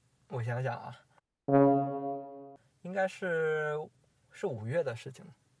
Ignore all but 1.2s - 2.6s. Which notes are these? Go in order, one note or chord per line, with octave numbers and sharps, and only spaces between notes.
C#3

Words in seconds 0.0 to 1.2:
我想想啊，